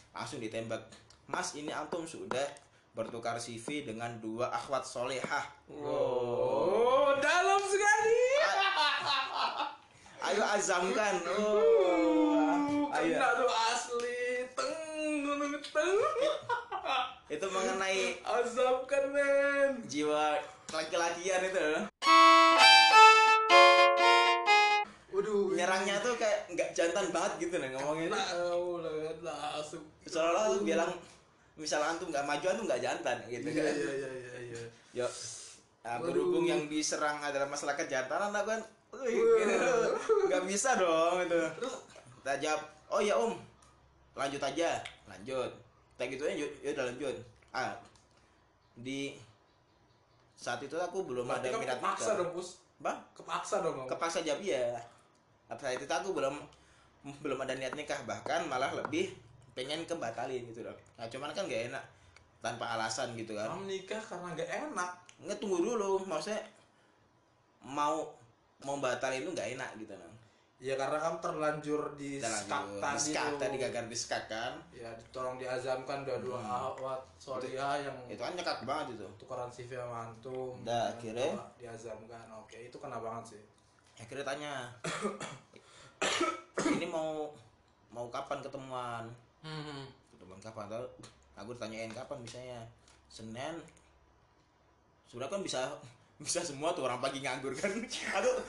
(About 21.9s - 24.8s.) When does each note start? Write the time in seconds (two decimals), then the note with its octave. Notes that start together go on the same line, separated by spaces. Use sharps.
22.02 E4 C#6
22.57 G5 A5
22.92 A4 A5
23.50 F4 C#5
23.98 F4 A#4
24.46 G#4